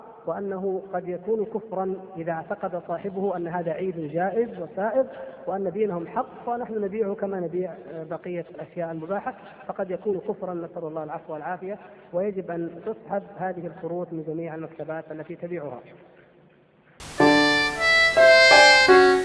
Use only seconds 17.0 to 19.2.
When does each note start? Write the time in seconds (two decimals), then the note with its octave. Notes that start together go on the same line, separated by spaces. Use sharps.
17.20 D3 D5
17.78 E5
18.17 C5 E5
18.51 D5 G5 G#5
18.88 C#4 F#4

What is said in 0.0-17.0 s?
وأنه قد يكون كفرا إذا اعتقد صاحبه أن هذا عيد جائز وسائغ وأن دينهم حق ونحن نبيعه كما نبيع بقية الأشياء المباحة فقد يكون كفرا. نسأل الله العفو والعافية. ويجب أن تسحب هذه الكروت من جميع المكتبات التي تبيعها